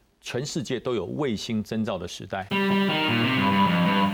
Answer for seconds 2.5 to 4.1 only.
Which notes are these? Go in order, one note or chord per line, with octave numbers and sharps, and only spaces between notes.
G3
G3
D#3
A#2
C3
G2
G2
F2
G2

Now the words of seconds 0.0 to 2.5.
全世界都有卫星征兆的时代。